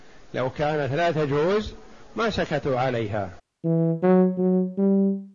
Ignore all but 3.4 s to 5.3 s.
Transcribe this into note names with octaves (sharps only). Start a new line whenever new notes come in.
E3
F#3
F#3
G3